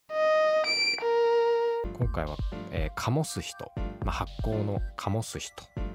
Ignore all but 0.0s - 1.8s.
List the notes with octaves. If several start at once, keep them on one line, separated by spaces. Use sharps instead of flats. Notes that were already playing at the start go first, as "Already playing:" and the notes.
D#5
D7
A#4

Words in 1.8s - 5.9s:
今回は、えー、醸す人、まあ、発酵の醸す人。